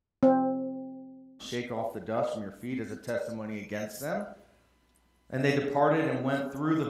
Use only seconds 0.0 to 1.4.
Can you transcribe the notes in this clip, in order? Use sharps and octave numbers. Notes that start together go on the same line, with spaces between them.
C4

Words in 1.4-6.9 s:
shake off the dust from your feet as a testimony against them. And they departed and went through the